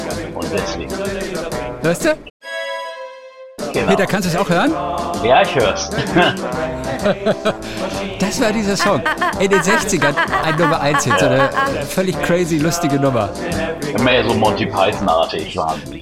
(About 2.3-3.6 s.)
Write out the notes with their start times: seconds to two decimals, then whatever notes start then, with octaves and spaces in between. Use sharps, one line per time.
2.45 C#5 E5 B5 G#6
2.89 C5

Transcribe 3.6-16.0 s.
Genau. Peter, kannst du es auch hören? Ja, ich hör's. Das war dieser Song. In den 60ern ein Nummer 1 Hit, so eine völlig crazy, lustige Nummer. Mehr so Monty Python-artig waren.